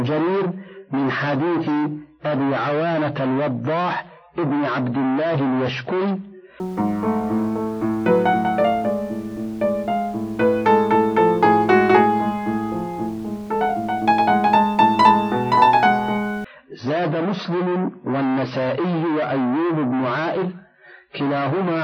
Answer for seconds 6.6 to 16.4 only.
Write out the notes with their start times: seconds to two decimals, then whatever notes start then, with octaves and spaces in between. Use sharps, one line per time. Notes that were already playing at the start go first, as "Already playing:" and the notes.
Already playing: F#3
6.77 G#2
7.03 A3
7.30 A2
7.55 A3
7.81 A2
8.06 F#3 B4
8.25 F#5
8.33 A2
8.45 F#5
8.58 A3 D5
8.64 F5
8.84 G#3 D5
9.10 A2
9.36 A2
9.61 G#3 D5
9.88 G#3 F5
10.14 A2
10.39 A2 B4
10.66 G#3 A4
10.91 A2 A4
11.16 F3 A4
11.42 A2 G#4
11.69 G#3 F#4
11.89 F#4
11.94 A2 G#4
12.20 G#3
12.46 A2
12.72 F3
12.98 A2
13.24 G#3
13.50 G#3 A4
13.61 F#5
13.69 F5
13.76 A2
13.89 F#5
14.01 A2
14.08 G#5
14.18 G#5
14.27 G#3 F#5
14.44 G#5
14.53 G#3 A5
14.79 A2 A5
14.99 B5
15.05 G#3 A5
15.31 B2
15.52 B5
15.57 B2 A5
15.73 G#5
15.83 G#3 F#5
16.08 G#3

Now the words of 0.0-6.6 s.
جرير من حديث أبي عوانة الوضاح ابن عبد الله اليشكري